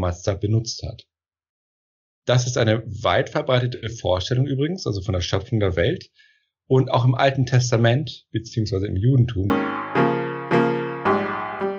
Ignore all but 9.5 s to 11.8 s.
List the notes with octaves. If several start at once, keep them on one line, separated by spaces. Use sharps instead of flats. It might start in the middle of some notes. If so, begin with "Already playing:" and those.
Already playing: G#1 G#2 D#3 A#3 C#4
C#3 F3 A#3
C#3 F3 A#3
A#1 G#2 G3
G3